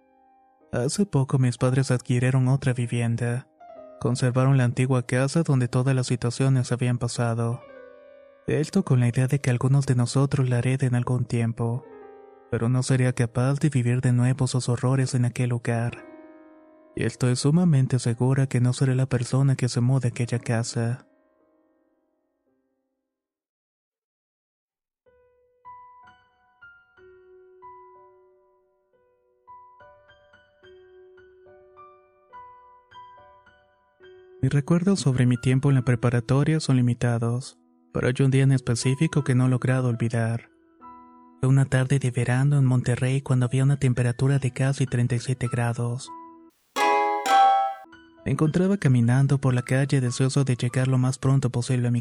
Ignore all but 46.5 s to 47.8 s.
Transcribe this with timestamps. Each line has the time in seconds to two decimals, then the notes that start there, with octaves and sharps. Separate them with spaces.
46.76 E4 G#4 C#5
47.26 C#5 E5 G5